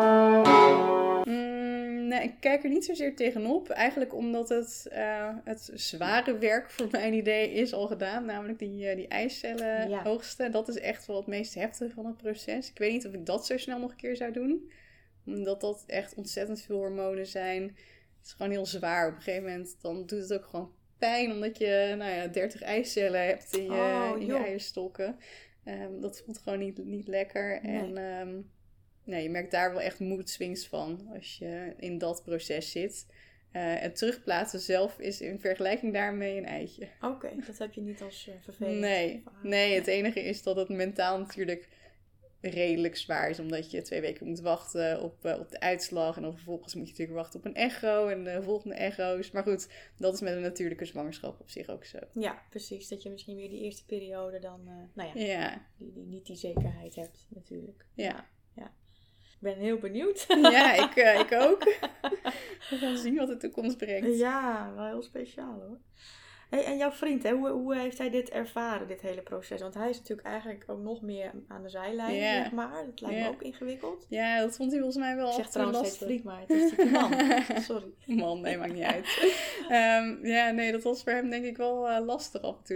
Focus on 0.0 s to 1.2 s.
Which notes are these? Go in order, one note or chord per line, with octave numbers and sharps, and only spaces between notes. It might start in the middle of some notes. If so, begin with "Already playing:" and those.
Already playing: A3
C#3 F#3
F#3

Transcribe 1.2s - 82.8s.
Mm, nee, ik kijk er niet zozeer tegenop. Eigenlijk omdat het, uh, het zware werk voor mijn idee is al gedaan. Namelijk die, die eicellen ja. hoogste. Dat is echt wel het meest heftige van het proces. Ik weet niet of ik dat zo snel nog een keer zou doen. Omdat dat echt ontzettend veel hormonen zijn. Het is gewoon heel zwaar. Op een gegeven moment dan doet het ook gewoon pijn omdat je nou ja, 30 eicellen hebt in je, oh, in je eierstokken. Um, dat voelt gewoon niet, niet lekker. En um, nou, je merkt daar wel echt mood swings van als je in dat proces zit. Uh, en terugplaatsen zelf is in vergelijking daarmee een eitje. Oké, dat heb je niet als uh, vervelend. Nee, nee, het enige is dat het mentaal natuurlijk redelijk zwaar is, omdat je twee weken moet wachten op, uh, op de uitslag. En dan vervolgens moet je natuurlijk wachten op een echo en de volgende echo's. Maar goed, dat is met een natuurlijke zwangerschap op zich ook zo. Ja, precies. Dat je misschien weer die eerste periode dan, uh, nou ja, ja. Die, die, niet die zekerheid hebt natuurlijk. Ja. ja. Ik ben heel benieuwd. Ja, ik, uh, ik ook. We gaan zien wat de toekomst brengt. Ja, wel heel speciaal hoor. Hey, en jouw vriend, hè, hoe, hoe heeft hij dit ervaren, dit hele proces? Want hij is natuurlijk eigenlijk ook nog meer aan de zijlijn, zeg maar. Dat lijkt me ook ingewikkeld. Ja, dat vond hij volgens mij wel Ik zeg trouwens lastig. vriend, maar het is die man. Sorry. Man, nee, maakt niet uit. um, ja, nee, dat was voor hem denk ik wel uh, lastig af en toe.